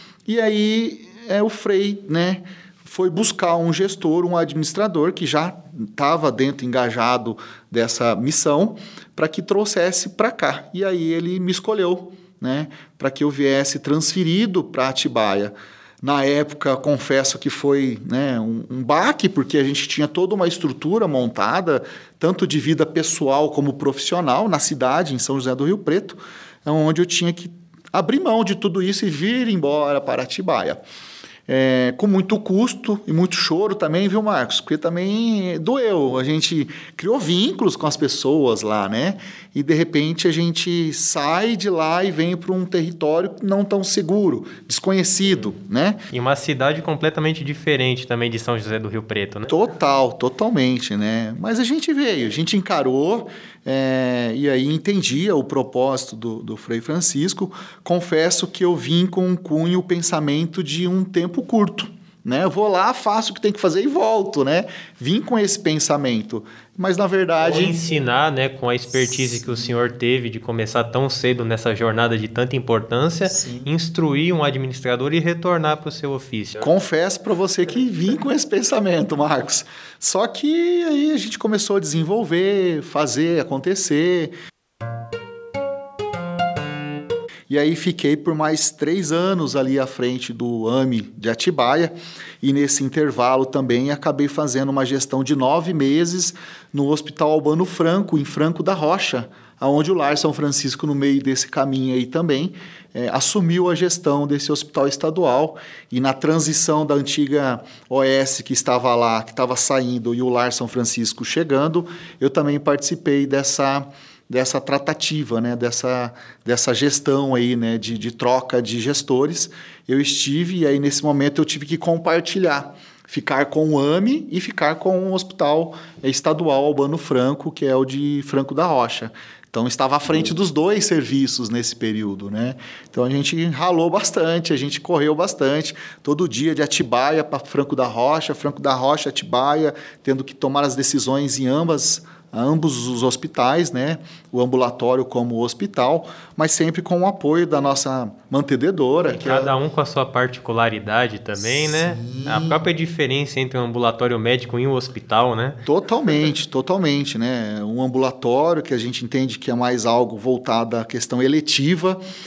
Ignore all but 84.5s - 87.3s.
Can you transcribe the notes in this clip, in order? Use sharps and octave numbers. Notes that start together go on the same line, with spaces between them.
A#2
A#4
C#4
G#4
F3
F5
D3
A#4